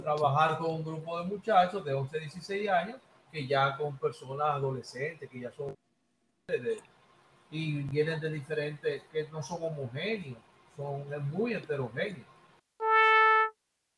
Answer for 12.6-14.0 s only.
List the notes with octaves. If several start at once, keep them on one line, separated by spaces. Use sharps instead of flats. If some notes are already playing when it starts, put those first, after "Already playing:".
A4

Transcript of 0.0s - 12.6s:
trabajar con un grupo de muchachos de 11, 16 años que ya con personas adolescentes, que ya son de- y vienen de diferentes, que no son homogéneos, son muy heterogéneos.